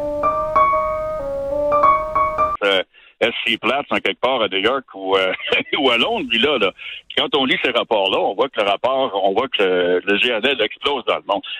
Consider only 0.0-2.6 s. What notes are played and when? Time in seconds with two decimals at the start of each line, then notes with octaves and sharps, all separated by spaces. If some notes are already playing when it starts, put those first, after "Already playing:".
Already playing: D4
0.23 D#4 D6
0.55 D#4 C#6
0.73 D#4
1.19 C#4
1.51 D4
1.72 D6
1.83 D#4 C#6
2.15 D#4 C#6
2.38 D#4 D6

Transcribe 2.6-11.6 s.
euh, SC Platts en quelque part à New York ou, euh, ou à Londres. Puis là, là, quand on lit ces rapports-là, on voit que le rapport, on voit que le, le GNL explose dans le monde.